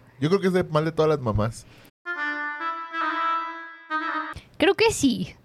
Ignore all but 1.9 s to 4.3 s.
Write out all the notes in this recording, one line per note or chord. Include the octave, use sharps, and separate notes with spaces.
F4
D4
E4
E4
D#4
E4
D#4
E4
D4
D#4